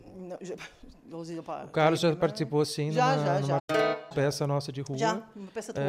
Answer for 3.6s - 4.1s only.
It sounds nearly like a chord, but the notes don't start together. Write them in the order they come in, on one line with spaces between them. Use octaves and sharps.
D#3 A3 B3